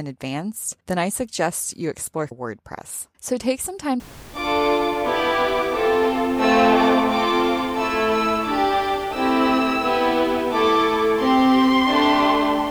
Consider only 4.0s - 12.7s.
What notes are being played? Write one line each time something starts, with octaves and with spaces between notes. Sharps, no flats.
D4 F4 A4 D6
B3 E4 G4 D6
C4 F4 A4
A3 C4 F4 A4 E6
D6
C4 F4 A4 D6
A3 E4 A4 E6
E6
D4 G4 D6
A3 C4 E4 G4 E6
B3 E4 G4
A3 E4 A4 D6
C4 G4 C6
A3 D4 G4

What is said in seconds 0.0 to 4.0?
and advanced, then I suggest you explore WordPress. So take some time